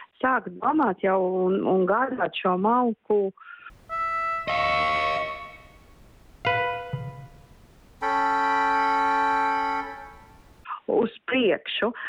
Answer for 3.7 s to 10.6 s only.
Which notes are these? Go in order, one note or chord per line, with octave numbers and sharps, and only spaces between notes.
E5
D#5 F5 C#6
B4 F5
C#4 A4 G5 B5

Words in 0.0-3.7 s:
sāk domāt jau un, un gādāt šo malku uh,